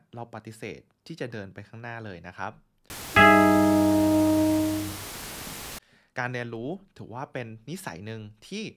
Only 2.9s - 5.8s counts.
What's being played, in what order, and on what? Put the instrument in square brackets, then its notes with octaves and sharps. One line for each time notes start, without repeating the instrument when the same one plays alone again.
[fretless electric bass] G2 G3 [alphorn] D#4 [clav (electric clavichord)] G#4 E5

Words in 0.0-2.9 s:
เราปฏิเสธที่จะเดินไปข้างหน้าเลยนะครับ